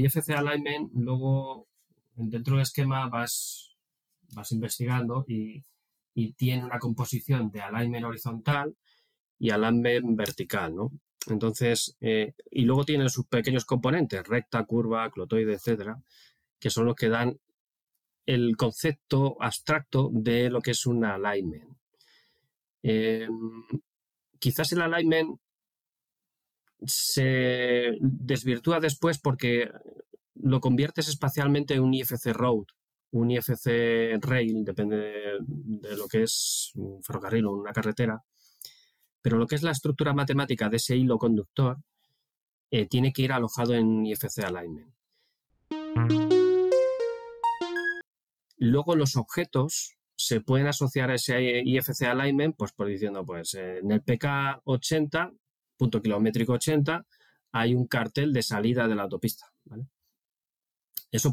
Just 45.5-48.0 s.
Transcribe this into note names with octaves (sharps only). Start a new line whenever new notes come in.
D#4
A#2
D#4
F#4
C5
A#4
A#5
F4
G#6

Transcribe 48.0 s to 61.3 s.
Luego los objetos se pueden asociar a ese IFC alignment, pues por diciendo, pues en el PK 80, punto kilométrico 80, hay un cartel de salida de la autopista. Eso